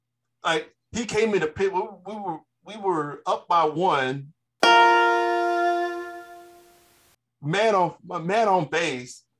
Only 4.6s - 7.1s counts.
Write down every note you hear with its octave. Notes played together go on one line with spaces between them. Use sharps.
F4 A#4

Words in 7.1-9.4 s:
man on man on base,